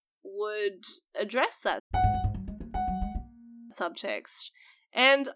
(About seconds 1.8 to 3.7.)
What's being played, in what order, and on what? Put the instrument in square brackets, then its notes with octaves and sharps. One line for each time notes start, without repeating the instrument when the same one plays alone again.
[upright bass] G#2 [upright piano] F#5
[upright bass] G#2
F#2
G#2
F#3
G#3
A#3
[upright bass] G#3 [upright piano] F#5
[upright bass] F#3
G#3
A#3